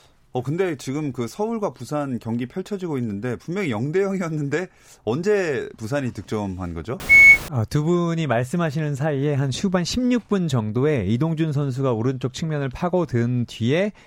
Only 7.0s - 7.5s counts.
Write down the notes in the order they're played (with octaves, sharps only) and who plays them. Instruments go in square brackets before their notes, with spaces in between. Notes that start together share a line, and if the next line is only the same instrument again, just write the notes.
[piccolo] C#7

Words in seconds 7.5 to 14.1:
어, 두 분이 말씀하시는 사이에 한 후반 16분 정도에 이동준 선수가 오른쪽 측면을 파고든 뒤에